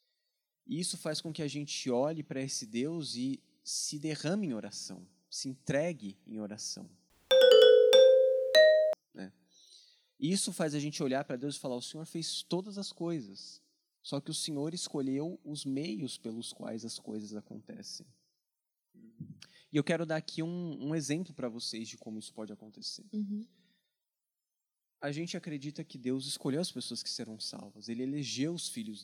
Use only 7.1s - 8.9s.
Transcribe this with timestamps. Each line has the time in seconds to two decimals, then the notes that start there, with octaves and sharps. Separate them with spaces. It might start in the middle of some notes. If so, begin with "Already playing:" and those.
7.31 C5
7.41 B4
7.51 A4
7.62 B4
7.93 C5
8.55 D#5